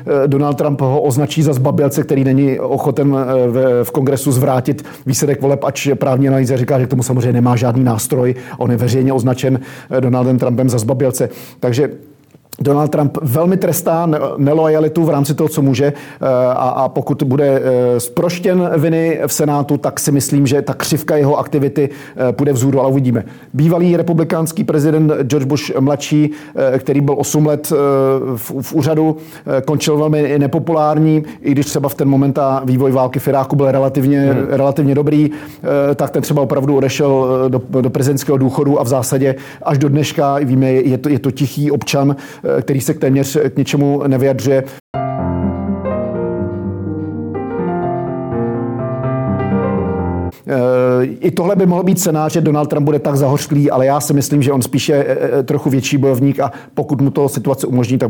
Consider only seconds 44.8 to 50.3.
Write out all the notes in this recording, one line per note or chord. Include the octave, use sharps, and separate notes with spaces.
C3 F5
F2
G3
G3
C5
A#2 D#5
F3 A#4
G2
G2
D#3
A#3
C4 G4
A#4
F3
F5
C3 F5
C3
A#2
C4
C3
C3
G2
G4
G3 A#4
C5
A#4
F2 G4
A#4
F2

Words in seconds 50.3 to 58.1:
Eh, I tohle by mohlo být scénář, že Donald Trump bude tak zahořklý, ale já si myslím, že on spíše eh, trochu větší bojovník a pokud mu to situace umožní, tak